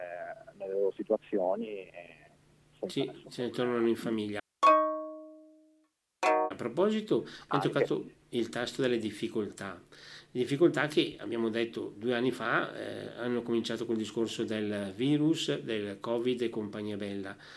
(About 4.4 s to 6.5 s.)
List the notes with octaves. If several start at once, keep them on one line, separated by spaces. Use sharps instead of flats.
D#4 C#6
D#3 F#3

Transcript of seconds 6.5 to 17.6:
A proposito, hai toccato il tasto delle difficoltà difficoltà che abbiamo detto due anni fa eh, hanno cominciato col discorso del virus, del covid e compagnia bella.